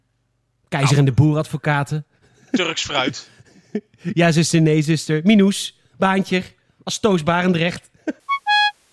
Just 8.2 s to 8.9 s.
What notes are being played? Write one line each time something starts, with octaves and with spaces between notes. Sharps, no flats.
C#6
G#5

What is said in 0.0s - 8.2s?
Keizer Nou. en de Boeradvocaten. Turks fruit. Ja, zuster, nee, zuster. Minoes. Baantje. Als Toos Barendrecht.